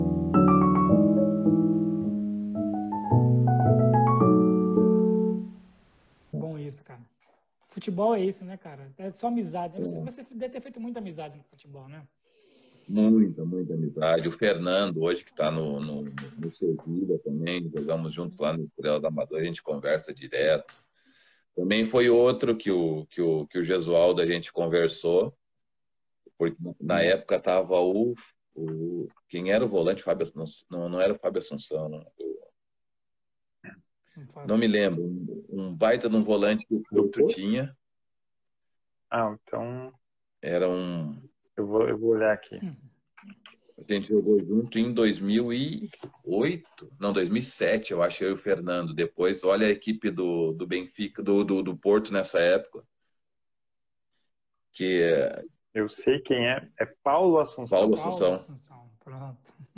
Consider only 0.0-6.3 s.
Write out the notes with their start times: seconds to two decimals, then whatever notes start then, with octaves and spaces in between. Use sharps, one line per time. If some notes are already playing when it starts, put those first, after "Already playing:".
Already playing: E2 D3 F#3
0.34 E2 D3 F#3 E6
0.48 D6
0.61 C#6
0.75 C#6
0.89 G#2 E3 G#3 D5
1.17 C#5
1.45 G#2 E3 G#3
1.99 G#2 G#3
2.55 G#2 G#3 E5
2.74 F#5
2.92 A5
3.04 G#5
3.10 B2 A3 A5
3.47 F#5
3.60 F#5
3.65 B2 A3 E5
3.79 E5
3.93 G#5
4.07 C#6
4.20 G#2 F#3 A3 D6
4.76 F#3 A3